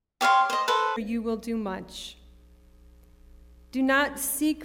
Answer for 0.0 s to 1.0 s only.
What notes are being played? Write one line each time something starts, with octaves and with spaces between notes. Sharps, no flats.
G4 C#5 F5 C6
C5 D#5
A4 B4 C5